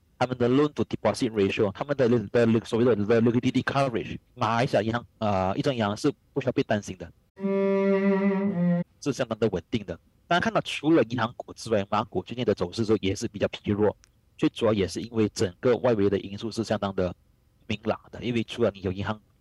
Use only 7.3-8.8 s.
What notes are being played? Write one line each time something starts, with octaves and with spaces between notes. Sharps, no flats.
G3
F3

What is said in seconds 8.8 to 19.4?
是相当的稳定的。大家看到，除了银行股之外，马股最近的走势候也是比较疲弱。最主要也是因为整个外围的因素是相当的明朗的，因为除了你有银行